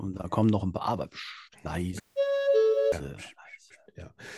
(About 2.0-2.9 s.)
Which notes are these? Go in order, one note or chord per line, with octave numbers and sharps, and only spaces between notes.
C#5
A4
C#5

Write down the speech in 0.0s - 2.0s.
und da kommen noch ein paar, aber psch, leise.